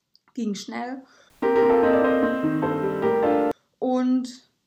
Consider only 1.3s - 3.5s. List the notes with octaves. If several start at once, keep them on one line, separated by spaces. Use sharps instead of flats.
C4 G4 A#4
G4 A#4
C4
F4 A4
C4 D#5
D5
C4 C5 D#5
C4
D#3
G2 A4 C5
G3
A2 G4 A#4
D4 F4 A4